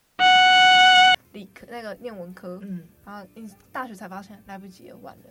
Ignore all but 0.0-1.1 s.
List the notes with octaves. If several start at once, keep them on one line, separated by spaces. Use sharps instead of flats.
F#5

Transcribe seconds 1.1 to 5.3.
理科那个念文科，嗯，然后你大学才发现来不及了，晚了。